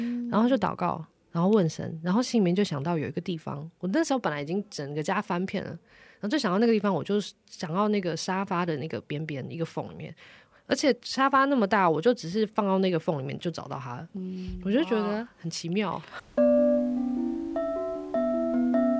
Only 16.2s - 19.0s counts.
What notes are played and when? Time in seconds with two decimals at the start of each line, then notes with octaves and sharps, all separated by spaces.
16.37 B3 D5
16.58 D4
16.77 B3
16.97 C#4
17.17 E4
17.36 C#4
17.55 D4 E5
17.76 F#4
17.95 D4
18.14 B3 E5
18.34 E4
18.54 B3
18.73 C#4 E5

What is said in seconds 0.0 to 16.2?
然后就祷告，然后问神，然后心里面就想到有一个地方，我那时候本来已经整个家翻遍了，然后就想到那个地方，我就想到那个沙发的那个边边一个缝里面，而且沙发那么大，我就只是放到那个缝里面就找到它。了，我就觉得很奇妙，